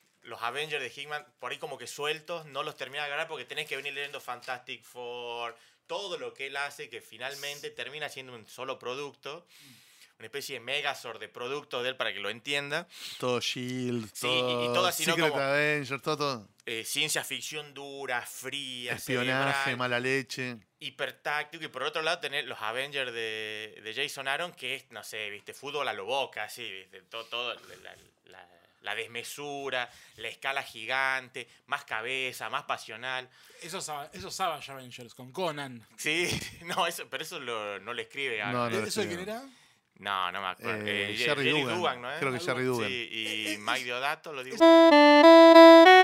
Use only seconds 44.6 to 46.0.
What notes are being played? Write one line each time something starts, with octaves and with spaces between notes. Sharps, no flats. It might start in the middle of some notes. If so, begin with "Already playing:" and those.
E4
D4
E4
E4
F#4